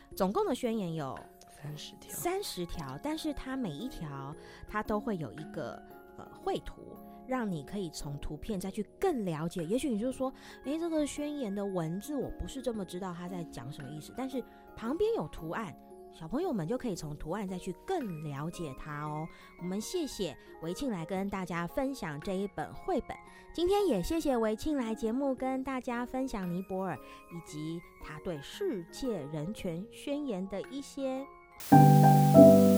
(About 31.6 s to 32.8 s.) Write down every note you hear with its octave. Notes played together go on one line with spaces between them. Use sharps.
D2 D3 G3 B3 G5
G5
G2 G3 B3 E5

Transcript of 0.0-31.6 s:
总共的宣言有三十条，三十条。但是它每一条，它都会有一个呃绘图，让你可以从图片再去更了解。也许你就说，诶，这个宣言的文字我不是这么知道他在讲什么意思，但是旁边有图案。小朋友们就可以从图案再去更了解它哦。我们谢谢维庆来跟大家分享这一本绘本。今天也谢谢维庆来节目跟大家分享尼泊尔以及他对世界人权宣言的一些